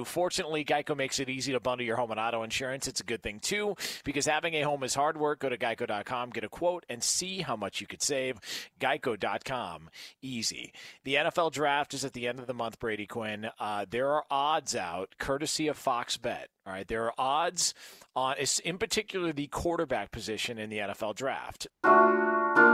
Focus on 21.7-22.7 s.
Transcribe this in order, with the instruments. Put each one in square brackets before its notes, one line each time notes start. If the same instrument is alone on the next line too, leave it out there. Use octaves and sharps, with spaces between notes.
[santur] A3 D4 F4 F#4
A#3 D4 F4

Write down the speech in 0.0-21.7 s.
Fortunately, Geico makes it easy to bundle your home and auto insurance. It's a good thing, too, because having a home is hard work. Go to geico.com, get a quote, and see how much you could save. Geico.com, easy. The NFL draft is at the end of the month, Brady Quinn. Uh, there are odds out, courtesy of Fox Bet. All right, there are odds on, in particular, the quarterback position in the NFL draft.